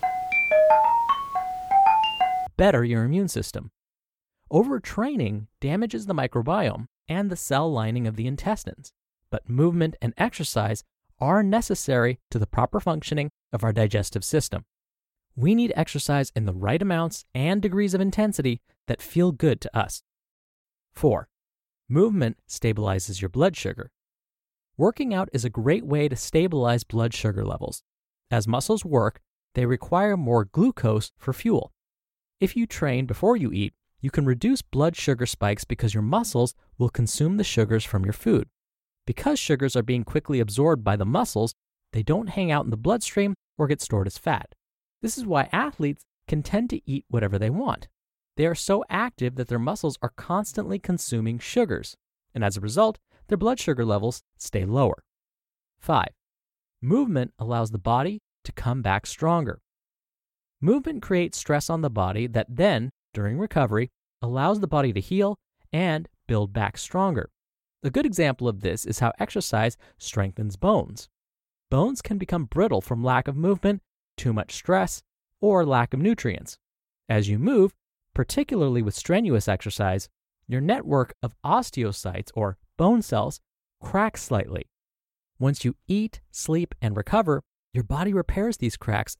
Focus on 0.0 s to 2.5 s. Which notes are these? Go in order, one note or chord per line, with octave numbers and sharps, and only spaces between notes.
F#5
D7
D#5
A5
A#5
C#6
F#5
G5
A5
F7
F#5